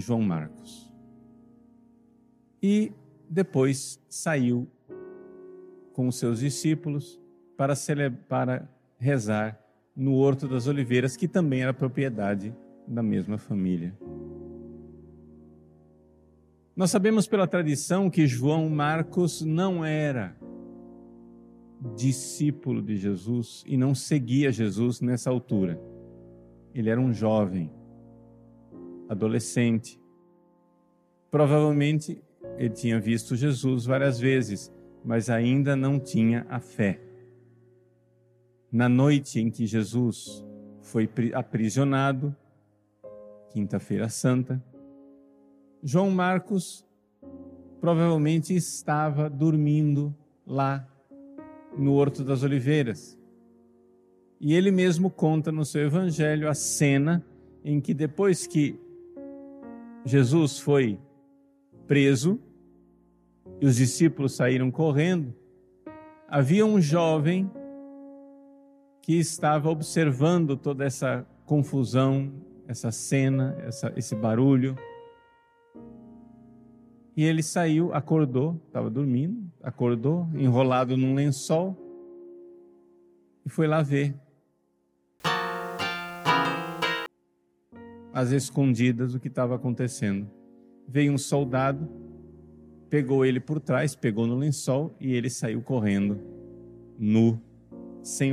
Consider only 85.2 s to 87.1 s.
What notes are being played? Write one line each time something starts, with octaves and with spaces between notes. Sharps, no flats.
F3 F#3 A#3 F#4 A5
F3 F5 G5 A5
C#3 E3 F3 B3 E4 A#4
C5
E4 G#4 A#4 C5 D#5 F#5